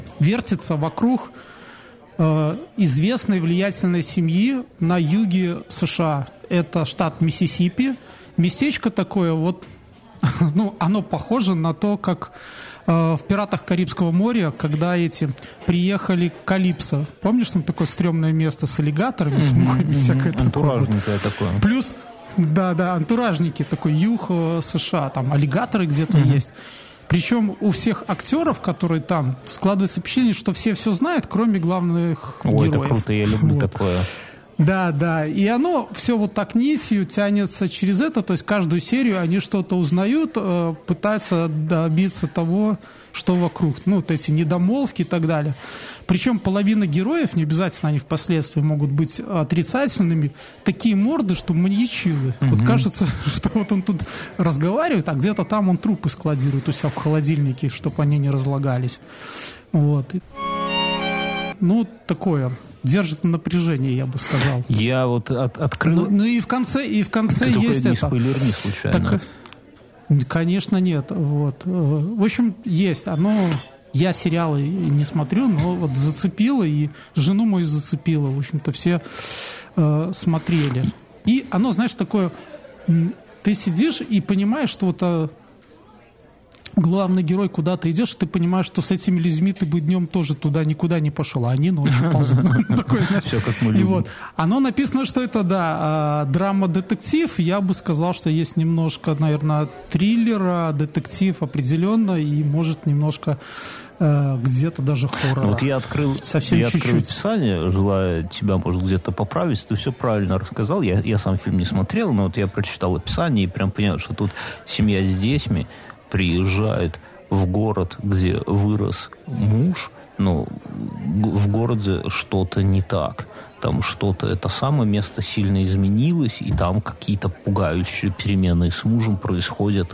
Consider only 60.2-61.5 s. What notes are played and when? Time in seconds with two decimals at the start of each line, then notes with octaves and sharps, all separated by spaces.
60.37 F3 G#3 C#4 C#6
60.69 A#5
61.01 G5